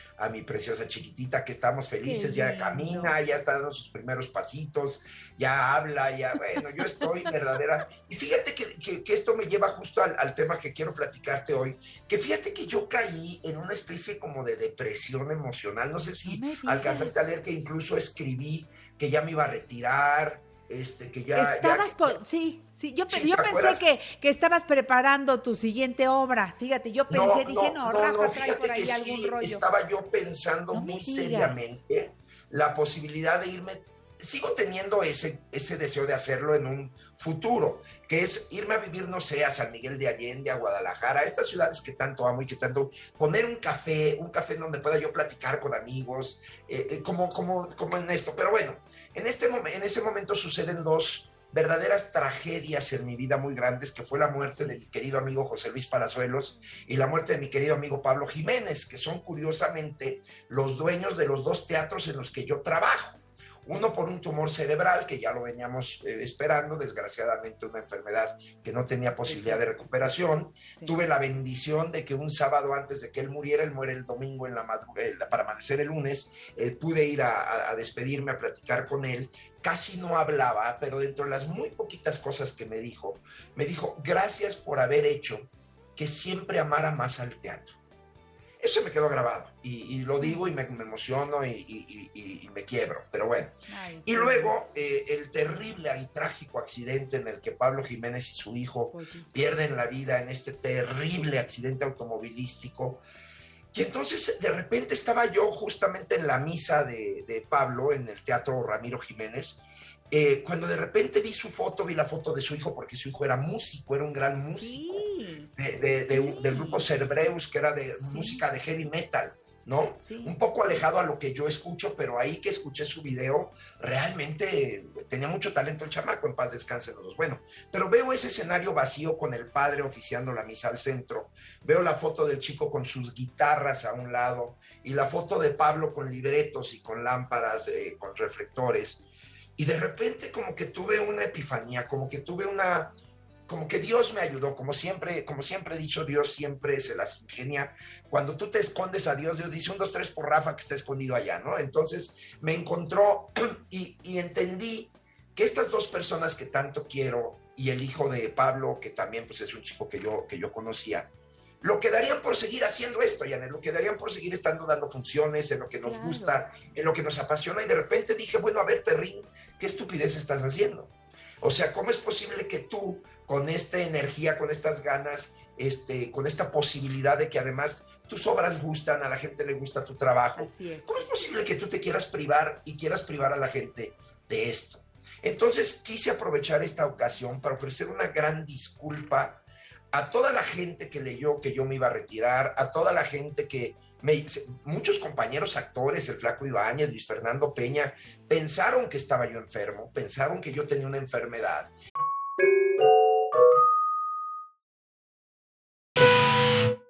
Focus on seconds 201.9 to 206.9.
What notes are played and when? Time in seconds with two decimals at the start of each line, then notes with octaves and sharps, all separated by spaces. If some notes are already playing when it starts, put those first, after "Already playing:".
201.95 C#6
202.38 F#4 G4 C#5 G#6 C#7 D#7
202.78 A4 C5 C#5 F#5 F7
203.32 A#4 B4 D#5 C#6 D6
203.52 D#6
205.97 A2 C#3 B4